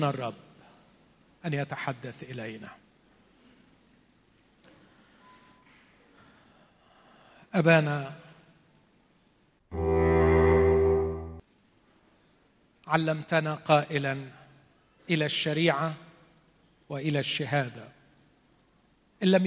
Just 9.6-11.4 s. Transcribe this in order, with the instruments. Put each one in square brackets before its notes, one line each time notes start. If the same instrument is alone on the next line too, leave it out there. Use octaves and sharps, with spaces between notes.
[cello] E2 [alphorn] G4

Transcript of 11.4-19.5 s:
علمتنا قائلا إلى الشريعة وإلى الشهادة. إن لم